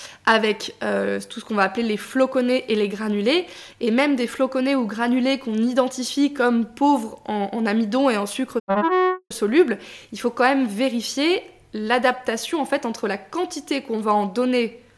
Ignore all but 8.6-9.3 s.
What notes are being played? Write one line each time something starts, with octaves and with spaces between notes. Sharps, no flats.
G3
G#3
E4
F#4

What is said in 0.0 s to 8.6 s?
avec euh, tout ce qu'on va appeler les floconnés et les granulés, et même des floconnés ou granulés qu'on identifie comme pauvres en, amidon et en sucre